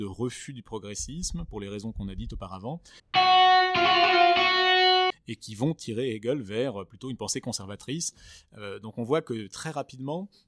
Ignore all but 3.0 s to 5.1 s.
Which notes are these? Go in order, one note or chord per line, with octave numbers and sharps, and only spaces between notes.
F#4
F4
F#4
F4
F#4
F4
F#4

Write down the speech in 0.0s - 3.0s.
de refus du progressisme, pour les raisons qu'on a dites auparavant,